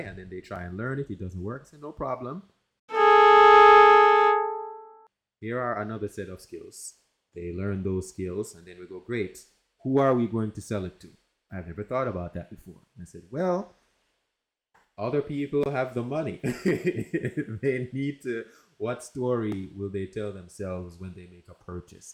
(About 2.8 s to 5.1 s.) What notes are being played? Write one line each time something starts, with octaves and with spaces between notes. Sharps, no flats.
G#4 A4